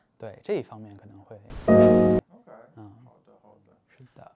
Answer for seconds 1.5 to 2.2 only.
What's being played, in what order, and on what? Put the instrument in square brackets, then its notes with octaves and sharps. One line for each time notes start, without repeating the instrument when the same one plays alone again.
[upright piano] G#2 F#3 A#3 D#5